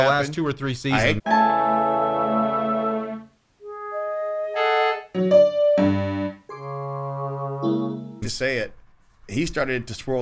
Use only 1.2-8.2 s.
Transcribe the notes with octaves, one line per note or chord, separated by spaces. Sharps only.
E2 C#3 A3 E5 G#5 A5
G#4
D#5
G#4 A4 F#5
F#3
D5
G2
C#3 G#4 C6 D6
G#3 A#3 E4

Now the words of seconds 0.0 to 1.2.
last two or three seasons. I hate